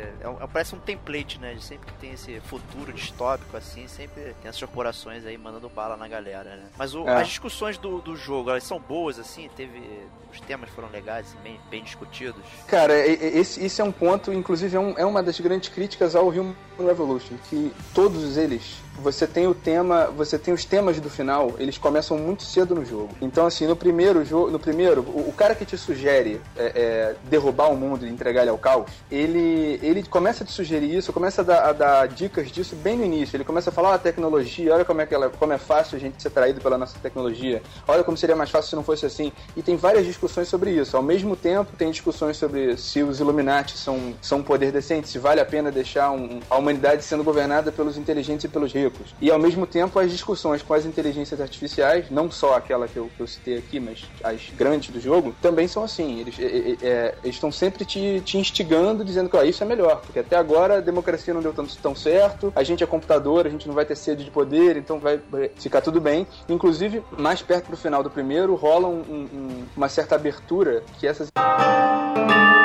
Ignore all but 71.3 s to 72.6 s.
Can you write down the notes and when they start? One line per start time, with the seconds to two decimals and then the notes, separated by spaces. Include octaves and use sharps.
71.36 C4 D#4
71.58 C4 D4 D5
72.16 A3
72.29 G#3 D6 A6 F7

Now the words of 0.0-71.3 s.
É um- parece um template, né? De sempre que tem esse futuro distópico, assim, sempre tem essas corporações aí mandando bala na galera, né? Mas o- É. as discussões do, do jogo, elas são boas, assim, teve. Os temas foram legais, bem, bem discutidos. Cara, e- e- esse, esse é um ponto, inclusive é, um- é uma das grandes críticas ao Human Revolution, que todos eles você tem o tema, você tem os temas do final, eles começam muito cedo no jogo. Então, assim, no primeiro jogo, no primeiro, o, o cara que te sugere é, é, derrubar o mundo e entregar ele ao caos, ele, ele começa a te sugerir isso, começa a dar, a dar dicas disso bem no início. Ele começa a falar ah, a tecnologia, olha como é, que ela, como é fácil a gente ser traído pela nossa tecnologia, olha como seria mais fácil se não fosse assim. E tem várias discussões sobre isso. Ao mesmo tempo, tem discussões sobre se os Illuminati são, são um poder decente, se vale a pena deixar um, a humanidade sendo governada pelos inteligentes e pelos ricos. E ao mesmo tempo, as discussões com as inteligências artificiais, não só aquela que eu, que eu citei aqui, mas as grandes do jogo, também são assim. Eles é, estão sempre te, te instigando, dizendo que ó, isso é melhor, porque até agora a democracia não deu tanto tão certo, a gente é computador, a gente não vai ter sede de poder, então vai ficar tudo bem. Inclusive, mais perto do final do primeiro, rola um, um, uma certa abertura que essas